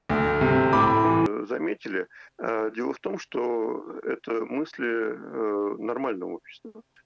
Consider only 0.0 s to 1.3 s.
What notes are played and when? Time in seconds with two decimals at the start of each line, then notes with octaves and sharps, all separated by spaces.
0.10 D2
0.41 C3
0.73 A2 B5 D6
1.04 E3